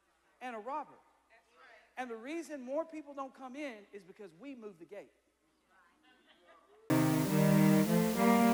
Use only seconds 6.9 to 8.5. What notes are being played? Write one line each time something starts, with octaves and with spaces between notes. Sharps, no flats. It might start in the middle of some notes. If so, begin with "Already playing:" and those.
Already playing: C3 D#3
D#3 G3
F3 A3
G3 A#3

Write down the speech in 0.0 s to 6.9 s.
and a robber. And the reason more people don't come in is because we move the gate.